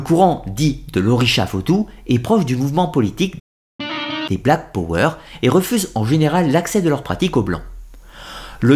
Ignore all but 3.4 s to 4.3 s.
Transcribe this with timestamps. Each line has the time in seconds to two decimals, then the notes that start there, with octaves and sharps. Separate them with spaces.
3.80 D4
3.89 D#4
3.97 D4
4.10 D#4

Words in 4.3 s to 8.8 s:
des Black Power et refuse en général l'accès de leurs pratiques aux Blancs. Le